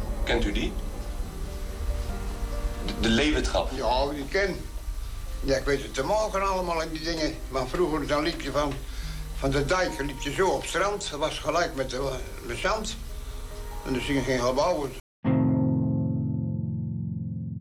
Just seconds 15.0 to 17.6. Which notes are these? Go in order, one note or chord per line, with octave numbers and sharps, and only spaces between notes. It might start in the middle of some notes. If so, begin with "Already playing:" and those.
F2 A2 C3 D#3 F3 C4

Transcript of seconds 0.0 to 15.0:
kent u die? De, de Leeuwentrap. Ja, die ken. Ja, ik weet het te mogen allemaal die dingen. Maar vroeger dan liep je van, van de dijk liep je zo op het strand. Dat was gelijk met de, de zand. En dus ging geen gebouwen.